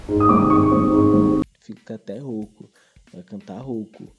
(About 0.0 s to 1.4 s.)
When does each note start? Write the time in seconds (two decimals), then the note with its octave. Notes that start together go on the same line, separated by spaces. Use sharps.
0.08 G#2
0.20 D#6
0.29 D#3 G3 C4 D6
0.50 G#2 C#6
0.71 D#3 G3 C4
0.91 G#2
1.13 D#3 G3 C4